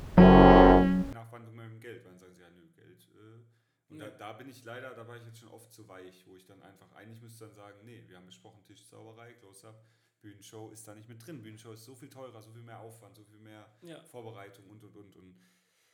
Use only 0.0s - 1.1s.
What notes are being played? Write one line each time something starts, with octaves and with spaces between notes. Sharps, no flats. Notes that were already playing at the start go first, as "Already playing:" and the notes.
F#1 F#2 A2 C3 F#3 C#4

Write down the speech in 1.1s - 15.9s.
Nachwandlung mehr mit dem Geld, weil dann sagen sie, ja, nö, Geld. Äh. Und Ja. da, da bin ich leider, da war ich jetzt schon oft zu weich, wo ich dann einfach, eigentlich müsste dann sagen, nee, wir haben besprochen, Tischzauberei, Close-Up, Bühnenshow ist da nicht mit drin. Bühnenshow ist so viel teurer, so viel mehr Aufwand, so viel mehr Ja. Vorbereitung und und und und.